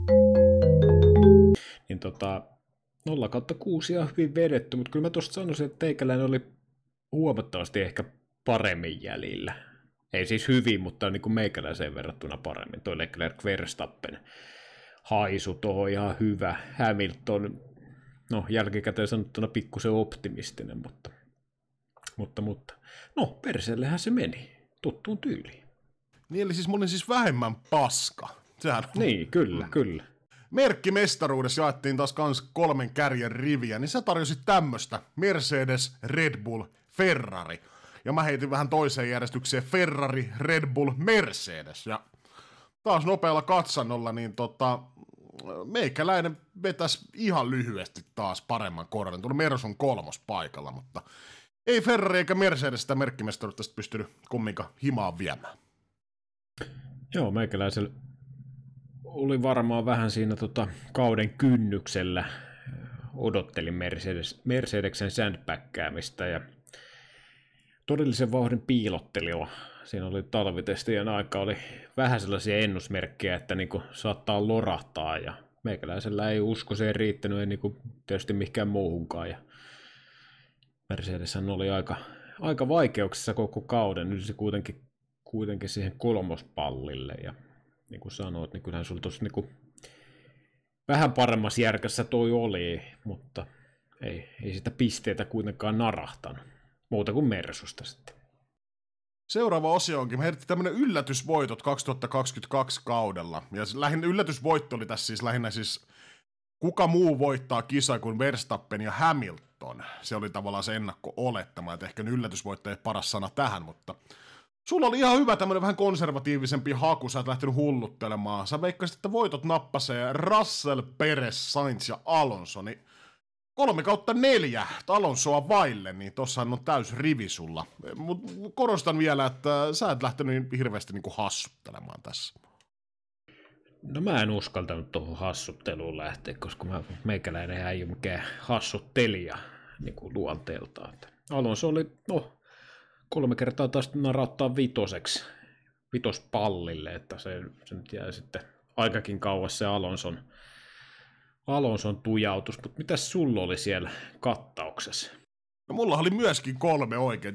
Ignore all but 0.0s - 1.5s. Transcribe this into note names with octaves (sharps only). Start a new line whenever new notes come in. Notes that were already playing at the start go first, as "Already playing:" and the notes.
Already playing: F2
G#3 C5
F2 C5
D#3 B4
G#4
F2
G#4
G#3
G4